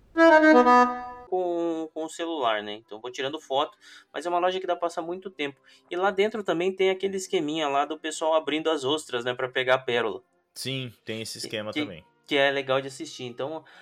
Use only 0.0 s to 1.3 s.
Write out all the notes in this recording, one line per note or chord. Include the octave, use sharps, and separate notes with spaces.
E4
D#4
D#4
B3
B3